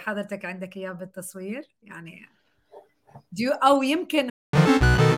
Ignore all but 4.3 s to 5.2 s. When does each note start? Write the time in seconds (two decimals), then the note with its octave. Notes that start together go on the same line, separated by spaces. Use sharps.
4.53 D3 D#3 F3
4.66 C4 C#4 A4
4.81 B1 B2 F#6
4.97 B2 D#3 A4